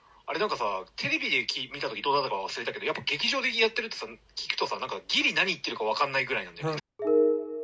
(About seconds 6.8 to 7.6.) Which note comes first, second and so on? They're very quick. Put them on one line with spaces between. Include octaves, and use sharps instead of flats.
G#4 E5 D#4 A#4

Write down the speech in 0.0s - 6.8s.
あれなんかさ、テレビでき見た時どうだったか忘れたけど、やっぱ劇場でやってるってさ、聞くとさ、なんかギリ何言ってるか分かんないぐらいなんだよね。